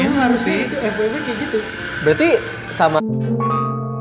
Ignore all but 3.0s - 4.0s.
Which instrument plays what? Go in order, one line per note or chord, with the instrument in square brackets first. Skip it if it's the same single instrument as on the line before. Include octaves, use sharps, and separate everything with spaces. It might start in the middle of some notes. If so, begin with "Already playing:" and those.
Already playing: [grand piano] A3
C3
A#3
C#6
D#6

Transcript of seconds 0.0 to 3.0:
Memang harusnya sih. itu FWB kayak gitu. Berarti sama